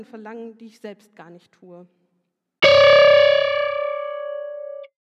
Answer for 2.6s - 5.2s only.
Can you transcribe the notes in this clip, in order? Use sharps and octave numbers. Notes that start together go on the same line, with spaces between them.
C#5 D5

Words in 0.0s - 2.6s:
verlangen, die ich selbst gar nicht tue.